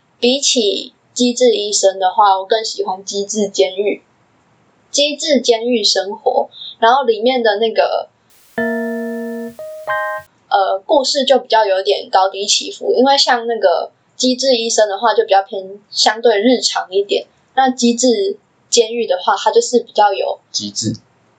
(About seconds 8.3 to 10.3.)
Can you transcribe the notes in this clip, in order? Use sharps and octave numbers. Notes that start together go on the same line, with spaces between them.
A#3 A#4 E5 A6
D#5
D#5 G#5 C6 G6 A#6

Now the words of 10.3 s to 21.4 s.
呃故事就比较有点高低起伏，因为像那个《机智医生》的话，就比较偏相对日常一点。那《机智监狱》的话，它就是比较有机智，